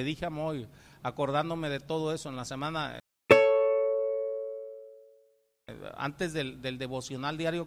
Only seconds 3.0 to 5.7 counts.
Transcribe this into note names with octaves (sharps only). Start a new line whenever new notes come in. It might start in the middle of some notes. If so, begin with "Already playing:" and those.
A4 C#5